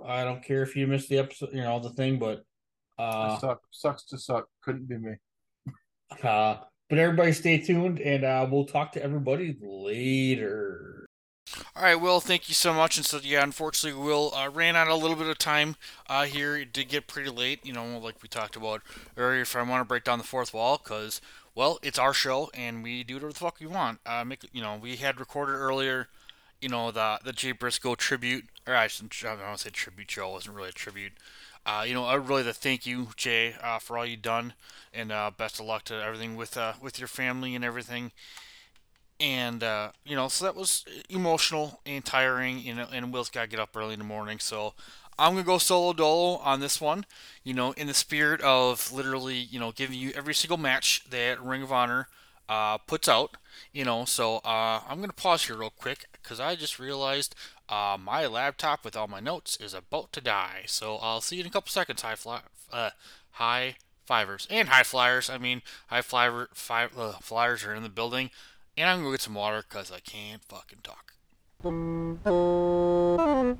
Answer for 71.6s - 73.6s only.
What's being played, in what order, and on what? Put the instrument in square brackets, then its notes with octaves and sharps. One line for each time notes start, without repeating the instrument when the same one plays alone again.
[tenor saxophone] F3
E3
G#3
F3
E4
D4
C4
B3